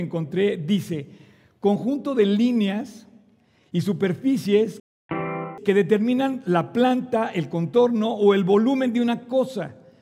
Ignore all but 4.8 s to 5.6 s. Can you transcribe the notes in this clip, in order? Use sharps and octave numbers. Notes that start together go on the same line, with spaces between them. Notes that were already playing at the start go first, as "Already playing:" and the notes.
E3 G3 C4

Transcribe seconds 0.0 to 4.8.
encontré, dice conjunto de líneas y superficies